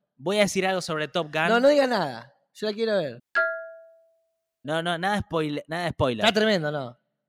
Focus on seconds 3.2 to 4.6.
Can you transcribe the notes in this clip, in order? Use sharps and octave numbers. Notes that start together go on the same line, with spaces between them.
E5 F6 G#6